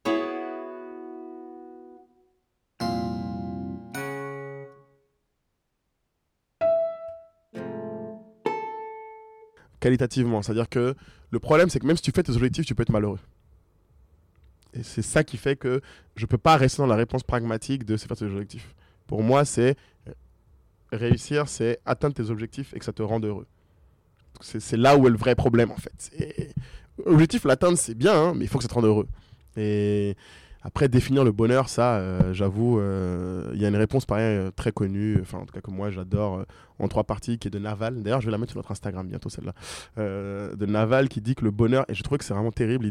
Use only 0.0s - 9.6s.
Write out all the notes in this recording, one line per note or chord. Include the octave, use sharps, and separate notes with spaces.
B3 E4 F#4 G#4 C#5
C2 F2 A#2 C6
C#3 C#4 F#5
E5
G#2 C3 F3 A3
A4